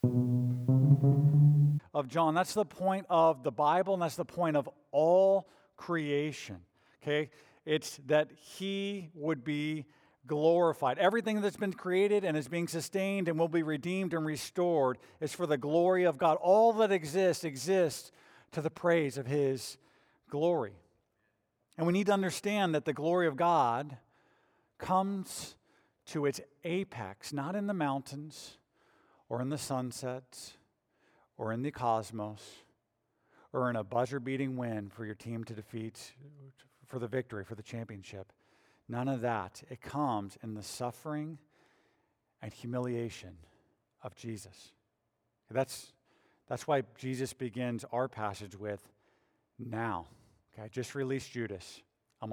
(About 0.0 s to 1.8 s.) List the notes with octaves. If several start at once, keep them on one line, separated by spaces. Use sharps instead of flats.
B2
C3
D3
C#3
C#3
D3
D3